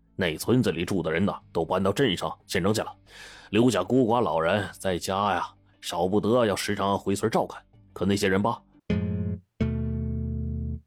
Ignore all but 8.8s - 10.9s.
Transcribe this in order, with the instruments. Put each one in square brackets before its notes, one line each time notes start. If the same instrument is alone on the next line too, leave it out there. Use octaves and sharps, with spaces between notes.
[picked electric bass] F#2 A2 F3 G#3
D#2 B2 A3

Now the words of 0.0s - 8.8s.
那村子里住的人呢，都搬到镇上县城去了，留下孤寡老人在家呀，少不得要时常回村照看。可那些人吧，